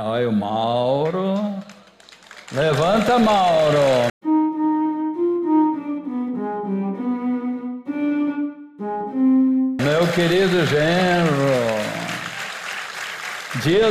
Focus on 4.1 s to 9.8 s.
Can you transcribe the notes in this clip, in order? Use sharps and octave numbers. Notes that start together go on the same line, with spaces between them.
D#4
D#4
F4
D#4
D4
B3
G#3
G3
B3
D4
G#3
C4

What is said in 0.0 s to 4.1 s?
olha o Mauro. Levanta, Mauro,